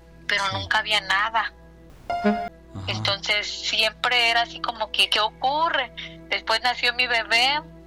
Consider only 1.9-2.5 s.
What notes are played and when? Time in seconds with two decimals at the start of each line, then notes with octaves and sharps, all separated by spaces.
2.10 F5
2.25 G#3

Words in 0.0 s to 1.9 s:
Pero nunca había nada.